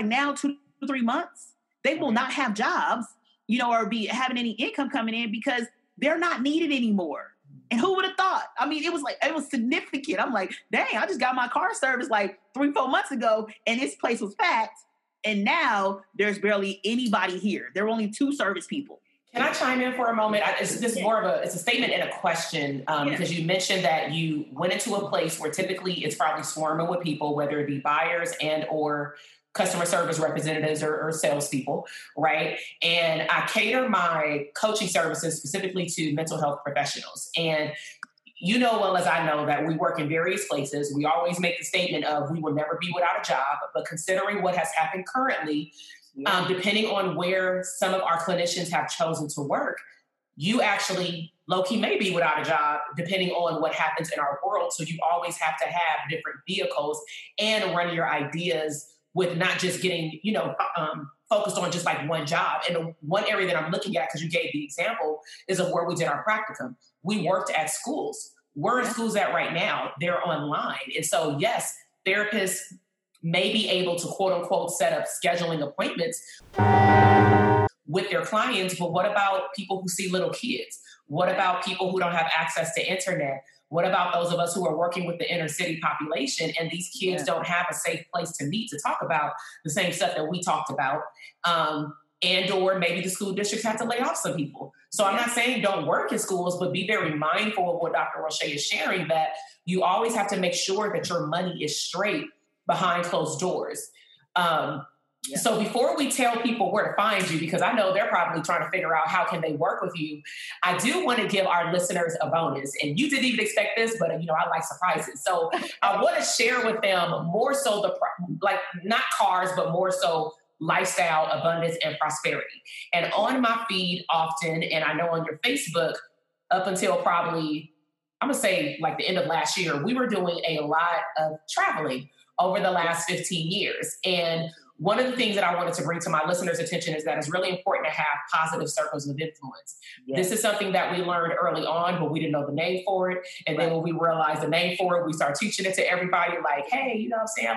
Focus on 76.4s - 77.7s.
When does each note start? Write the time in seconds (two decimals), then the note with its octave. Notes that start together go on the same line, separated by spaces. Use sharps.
76.58 G#2 G4
76.73 G#2
76.88 G#2
77.02 G#2
77.17 G#2
77.32 G#2